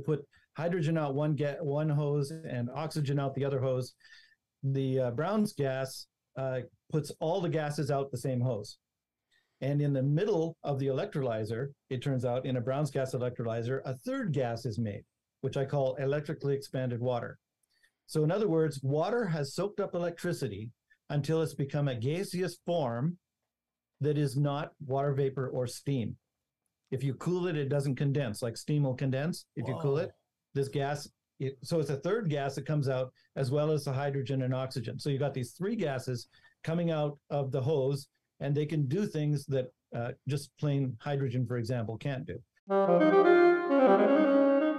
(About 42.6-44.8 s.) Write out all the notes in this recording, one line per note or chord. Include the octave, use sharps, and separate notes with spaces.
G3
F3
D#4
G4
F4
C#4
C4
G3
G#3
C#4
D#4
C#4
D#4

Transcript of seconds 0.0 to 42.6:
put hydrogen out one get one hose and oxygen out the other hose, the uh, Brown's gas uh, puts all the gases out the same hose. And in the middle of the electrolyzer, it turns out in a Brown's gas electrolyzer, a third gas is made, which I call electrically expanded water. So, in other words, water has soaked up electricity until it's become a gaseous form that is not water vapor or steam. If you cool it, it doesn't condense like steam will condense. If you cool it, this gas, it, so it's a third gas that comes out as well as the hydrogen and oxygen. So you've got these three gases coming out of the hose, and they can do things that uh, just plain hydrogen, for example, can't do.